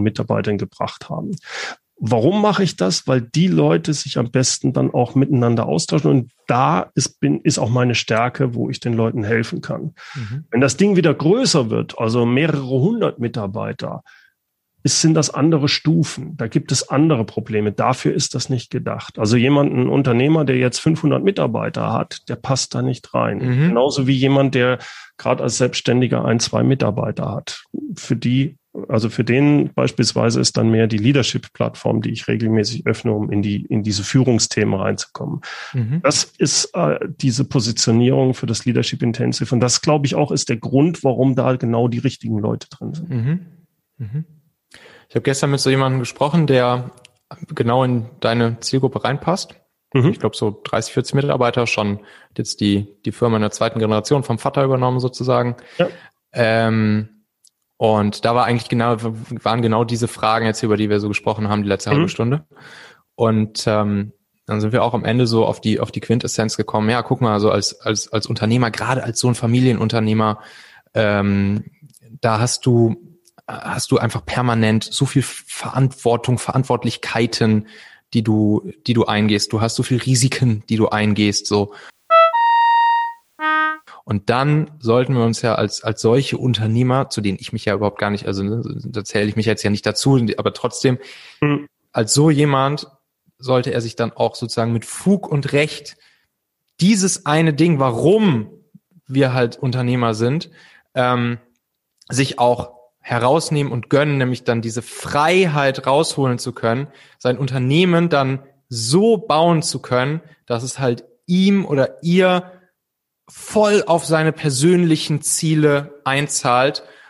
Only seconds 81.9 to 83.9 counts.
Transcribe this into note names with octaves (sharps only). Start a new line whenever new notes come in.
E5
A#5
D#4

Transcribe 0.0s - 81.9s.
Mitarbeitern gebracht haben. Warum mache ich das? Weil die Leute sich am besten dann auch miteinander austauschen. Und da ist, bin, ist auch meine Stärke, wo ich den Leuten helfen kann. Mhm. Wenn das Ding wieder größer wird, also mehrere hundert Mitarbeiter, ist, sind das andere Stufen. Da gibt es andere Probleme. Dafür ist das nicht gedacht. Also jemand, ein Unternehmer, der jetzt 500 Mitarbeiter hat, der passt da nicht rein. Mhm. Genauso wie jemand, der gerade als Selbstständiger ein, zwei Mitarbeiter hat. Für die also für den beispielsweise ist dann mehr die Leadership-Plattform, die ich regelmäßig öffne, um in die in diese Führungsthemen reinzukommen. Mhm. Das ist äh, diese Positionierung für das Leadership Intensive und das glaube ich auch ist der Grund, warum da genau die richtigen Leute drin sind. Mhm. Ich habe gestern mit so jemandem gesprochen, der genau in deine Zielgruppe reinpasst. Mhm. Ich glaube so 30, 40 Mitarbeiter schon jetzt die die Firma in der zweiten Generation vom Vater übernommen sozusagen. Ja. Ähm, und da war eigentlich genau, waren genau diese Fragen jetzt, über die wir so gesprochen haben, die letzte mhm. halbe Stunde. Und ähm, dann sind wir auch am Ende so auf die, auf die Quintessenz gekommen. Ja, guck mal, also als, als, als Unternehmer, gerade als so ein Familienunternehmer, ähm, da hast du, hast du einfach permanent so viel Verantwortung, Verantwortlichkeiten, die du, die du eingehst. Du hast so viel Risiken, die du eingehst, so.